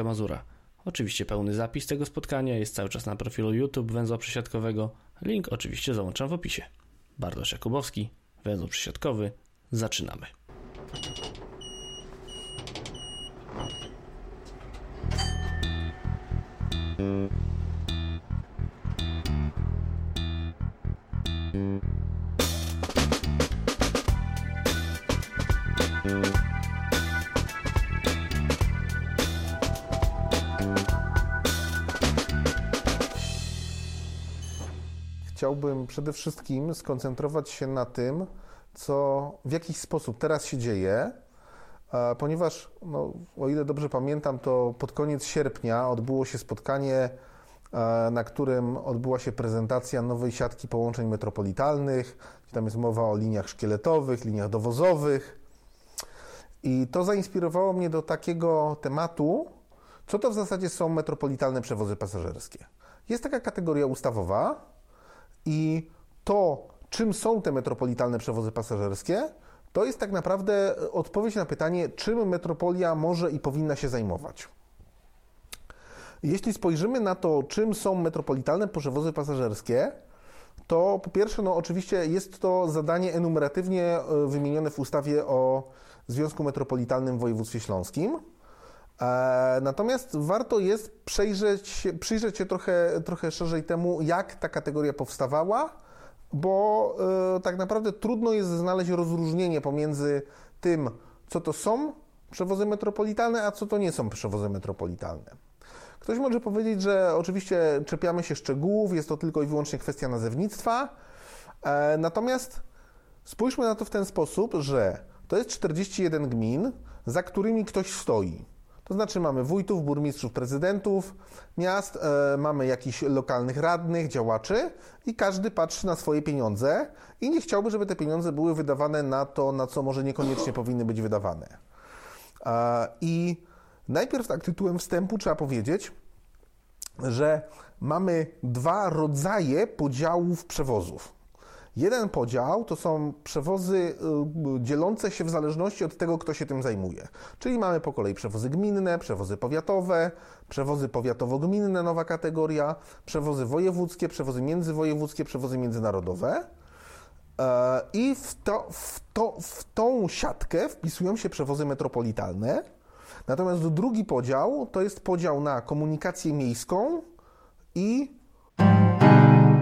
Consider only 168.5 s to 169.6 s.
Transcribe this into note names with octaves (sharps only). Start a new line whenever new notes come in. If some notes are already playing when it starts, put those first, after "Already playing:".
G#2 F3 G3
B2 D3 G3 D4 D#4 G#4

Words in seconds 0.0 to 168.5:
Mazura. Oczywiście pełny zapis tego spotkania jest cały czas na profilu YouTube Węzła Przesiadkowego. Link oczywiście załączam w opisie. Bartosz Jakubowski, Węzeł Przesiadkowy. Zaczynamy. Chciałbym przede wszystkim skoncentrować się na tym, co w jakiś sposób teraz się dzieje, e, ponieważ, no, o ile dobrze pamiętam, to pod koniec sierpnia odbyło się spotkanie, e, na którym odbyła się prezentacja nowej siatki połączeń metropolitalnych. Tam jest mowa o liniach szkieletowych, liniach dowozowych. I to zainspirowało mnie do takiego tematu, co to w zasadzie są metropolitalne przewozy pasażerskie. Jest taka kategoria ustawowa i to, czym są te metropolitalne przewozy pasażerskie, to jest tak naprawdę odpowiedź na pytanie, czym metropolia może i powinna się zajmować. Jeśli spojrzymy na to, czym są metropolitalne przewozy pasażerskie, to po pierwsze, no oczywiście jest to zadanie enumeratywnie e, wymienione w ustawie o Związku Metropolitalnym w Województwie Śląskim. E, natomiast warto jest przejrzeć, przyjrzeć się trochę, trochę szerzej temu, jak ta kategoria powstawała, bo e, tak naprawdę trudno jest znaleźć rozróżnienie pomiędzy tym, co to są przewozy metropolitalne, a co to nie są przewozy metropolitalne. Ktoś może powiedzieć, że oczywiście czepiamy się szczegółów, jest to tylko i wyłącznie kwestia nazewnictwa, e, natomiast spójrzmy na to w ten sposób, że to jest 41 gmin, za którymi ktoś stoi. To znaczy mamy wójtów, burmistrzów, prezydentów miast, e, mamy jakichś lokalnych radnych, działaczy i każdy patrzy na swoje pieniądze i nie chciałby, żeby te pieniądze były wydawane na to, na co może niekoniecznie powinny być wydawane. E, I najpierw tak tytułem wstępu trzeba powiedzieć, że mamy dwa rodzaje podziałów przewozów. Jeden podział to są przewozy y, dzielące się w zależności od tego, kto się tym zajmuje. Czyli mamy po kolei przewozy gminne, przewozy powiatowe, przewozy powiatowo-gminne, nowa kategoria, przewozy wojewódzkie, przewozy międzywojewódzkie, przewozy międzynarodowe. E, I w, to, w, to, w tą siatkę wpisują się przewozy metropolitalne. Natomiast drugi podział to jest podział na komunikację miejską i